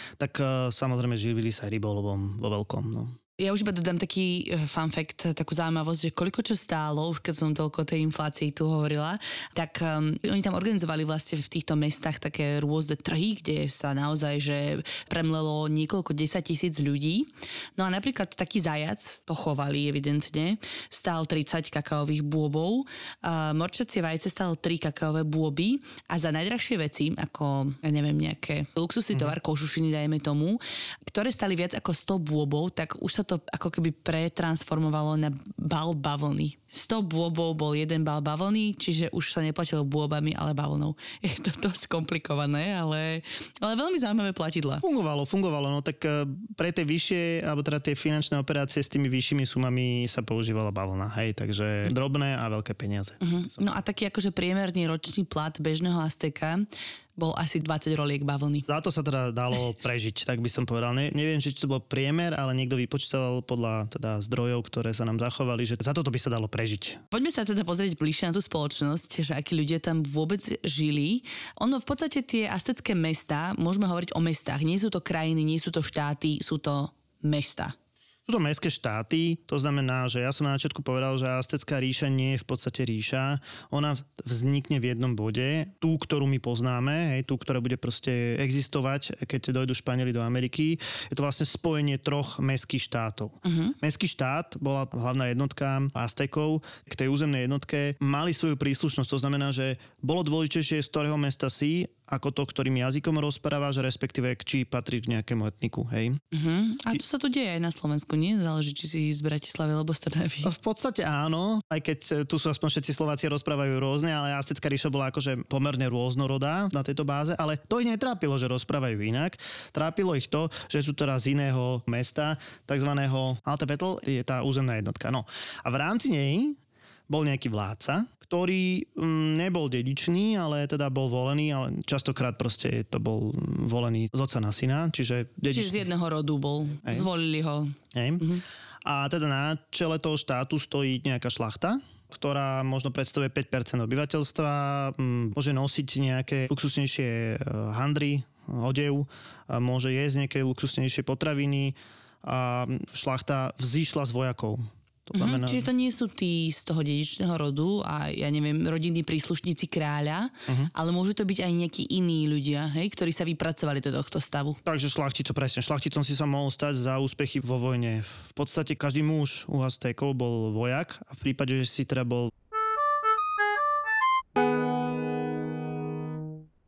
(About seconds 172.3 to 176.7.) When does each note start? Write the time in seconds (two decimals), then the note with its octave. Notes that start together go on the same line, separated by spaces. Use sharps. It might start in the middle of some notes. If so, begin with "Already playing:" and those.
172.53 A4
172.77 D5
173.04 A4
173.18 D#6
173.39 G#4
173.56 D5
173.86 A5
174.01 C6
174.36 D#3 B3 G#4 F#5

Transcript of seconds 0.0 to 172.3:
tak e, samozrejme živili sa rybolovom vo veľkom. No. Ja už iba dodám taký eh, fun fact, takú zaujímavosť, že koľko čo stálo, už keď som toľko o tej inflácii tu hovorila, tak um, oni tam organizovali vlastne v týchto mestách také rôzne trhy, kde sa naozaj, že premlelo niekoľko desať tisíc ľudí. No a napríklad taký zajac, to chovali evidentne, stál 30 kakaových bôbov, uh, morčacie vajce stalo 3 kakaové bôby a za najdrahšie veci, ako, ja neviem, nejaké luxusný mm-hmm. tovar, kožušiny dajme tomu, ktoré stali viac ako 100 bôbov, tak už sa to ako keby pretransformovalo na bal bavlny. 100 bôbov bol jeden bal bavlny, čiže už sa neplatilo bôbami, ale bavlnou. Je to dosť komplikované, ale, ale veľmi zaujímavé platidla. Fungovalo, fungovalo, no tak eh, pre tie vyššie, alebo teda tie finančné operácie s tými vyššími sumami sa používala bavlna, hej, takže drobné a veľké peniaze. Uh-huh. No a taký akože priemerný ročný plat bežného Azteka bol asi 20 roliek bavlny. Za to sa teda dalo prežiť, tak by som povedal. Ne, neviem, či to bol priemer, ale niekto vypočítal podľa teda zdrojov, ktoré sa nám zachovali, že za toto by sa dalo prežiť. Poďme sa teda pozrieť bližšie na tú spoločnosť, že akí ľudia tam vôbec žili. Ono v podstate tie astecké mesta, môžeme hovoriť o mestách, nie sú to krajiny, nie sú to štáty, sú to mesta. Sú to mestské štáty, to znamená, že ja som na začiatku povedal, že Aztecká ríša nie je v podstate ríša. Ona vznikne v jednom bode, tú, ktorú my poznáme, hej, tú, ktorá bude proste existovať, keď dojdu Španieli do Ameriky. Je to vlastne spojenie troch mestských štátov. Uh-huh. Mestský štát bola hlavná jednotka Aztekov, k tej územnej jednotke mali svoju príslušnosť, to znamená, že bolo dôležitejšie, z ktorého mesta si ako to, ktorým jazykom rozprávaš, respektíve či patrí k nejakému etniku, hej? Uh-huh. A to sa tu deje aj na Slovensku, nie? Záleží, či si z Bratislavy alebo z Trnavy. V podstate áno, aj keď e, tu sú aspoň všetci Slováci rozprávajú rôzne, ale Aztecká ríša bola akože pomerne rôznorodá na tejto báze, ale to ich netrápilo, že rozprávajú inak. Trápilo ich to, že sú teraz z iného mesta, takzvaného Altepetl, je tá územná jednotka. No a v rámci nej bol nejaký vládca, ktorý mm, nebol dedičný, ale teda bol volený, ale častokrát proste to bol volený z oca na syna, čiže dedičný. Čiže z jedného rodu bol, Ej. zvolili ho. Ej. Mhm. A teda na čele toho štátu stojí nejaká šlachta, ktorá možno predstavuje 5% obyvateľstva, mm, môže nosiť nejaké luxusnejšie e, handry, odev, môže jesť nejaké luxusnejšie potraviny a šlachta vzýšla z vojakov to znamená, mm, čiže to nie sú tí z toho dedičného rodu a ja neviem, rodinní príslušníci kráľa, uh-huh. ale môžu to byť aj nejakí iní ľudia, hej, ktorí sa vypracovali do tohto stavu. Takže šlachtico, presne. Šlachticom si sa mohol stať za úspechy vo vojne. V podstate každý muž u Aztékov bol vojak a v prípade, že si teda bol